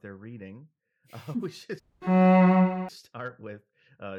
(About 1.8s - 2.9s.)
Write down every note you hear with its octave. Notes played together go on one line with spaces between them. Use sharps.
F#3